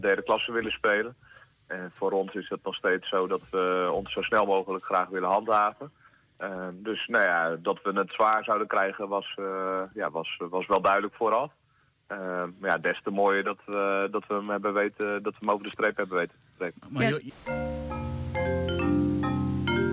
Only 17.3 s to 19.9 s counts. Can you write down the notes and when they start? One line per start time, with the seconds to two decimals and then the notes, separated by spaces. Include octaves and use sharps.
17.46 D2 D3 A#3 C5
17.90 F2 C3 A#3
18.34 F2 F3 C4 C5
18.45 G4
18.69 F4
18.79 C3 G3 A#3 D4
19.23 F2 C3 G3 C4
19.67 D3 A#3 F4
19.76 G4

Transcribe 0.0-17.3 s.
derde klasse willen spelen. En voor ons is het nog steeds zo dat we ons zo snel mogelijk graag willen handhaven. Uh, dus nou ja, dat we het zwaar zouden krijgen was, uh, ja, was, was wel duidelijk vooraf. Uh, maar ja, des te mooier dat we, dat we hem hebben weten, dat we hem over de streep hebben weten te trekken. Maar